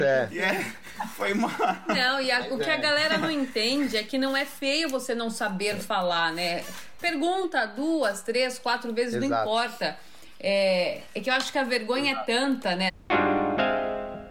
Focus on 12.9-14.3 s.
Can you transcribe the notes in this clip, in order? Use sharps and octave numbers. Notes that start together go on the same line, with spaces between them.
G#2 G3 G#3 D4 F4 F#4
G#3 C4 E5 F5 G#5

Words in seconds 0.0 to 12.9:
é. Yeah. Foi mal. Não, e a- o que a galera não entende é que não é feio você não saber falar, né? Pergunta duas, três, quatro vezes, não Exato. importa. É, é que eu acho que a vergonha é tanta, né?